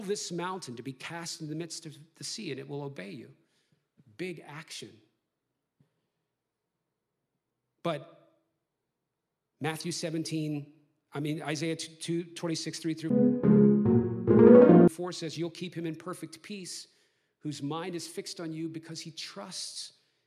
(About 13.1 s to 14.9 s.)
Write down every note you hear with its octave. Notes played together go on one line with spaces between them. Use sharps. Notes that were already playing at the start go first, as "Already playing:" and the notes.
Already playing: C#3 G#3 B3
C#3 F3 G#3
A#2 F#3
A#2 F3 G#3
A#3
B3
C#4
D#4
A#2 F3 F#3 F4